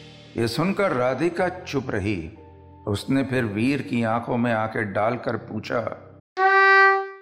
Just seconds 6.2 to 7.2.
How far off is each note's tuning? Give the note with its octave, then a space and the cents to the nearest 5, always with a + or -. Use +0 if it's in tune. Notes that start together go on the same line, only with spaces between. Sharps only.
G4 -15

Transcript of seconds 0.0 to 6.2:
ये सुनकर राधिका चुप रही। उसने फिर वीर की आँखों में आके डालकर पूछा,